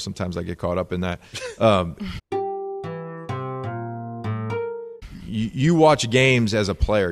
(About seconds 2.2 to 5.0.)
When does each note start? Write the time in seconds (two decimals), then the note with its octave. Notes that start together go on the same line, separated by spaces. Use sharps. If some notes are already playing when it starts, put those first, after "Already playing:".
2.32 G4
2.84 E3
3.29 C3
3.64 A#2
4.24 A2
4.50 A#4